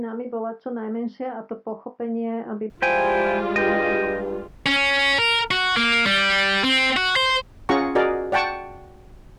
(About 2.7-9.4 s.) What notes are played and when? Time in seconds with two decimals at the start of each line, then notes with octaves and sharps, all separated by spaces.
2.82 F3 G3 G#3 E4 F4 G5 G#5
3.56 G2 D#5 G5
4.66 C#4
5.18 A#4
5.51 F#4
5.77 A#3
6.06 G3
6.64 C4
6.97 F#4
7.16 C5
7.69 C#4 F4 G#4 F#5 A#5 C#6
7.95 F#4 G#4 A#4 D5 D#5
8.32 D5 F#5 G5 A5 C#6